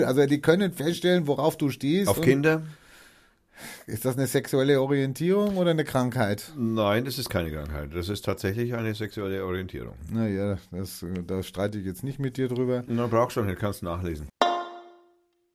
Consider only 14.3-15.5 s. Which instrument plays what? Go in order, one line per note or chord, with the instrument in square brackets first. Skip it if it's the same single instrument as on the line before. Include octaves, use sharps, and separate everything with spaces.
[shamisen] F4